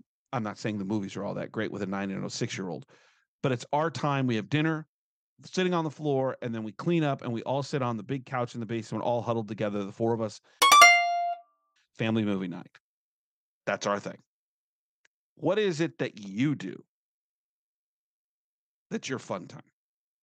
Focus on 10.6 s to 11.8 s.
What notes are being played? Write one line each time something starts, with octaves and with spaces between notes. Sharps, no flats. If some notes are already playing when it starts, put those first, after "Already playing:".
C#6
D6
F5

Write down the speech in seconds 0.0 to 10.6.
I'm not saying the movies are all that great with a nine and a six year old, but it's our time. We have dinner, sitting on the floor, and then we clean up and we all sit on the big couch in the basement, all huddled together, the four of us,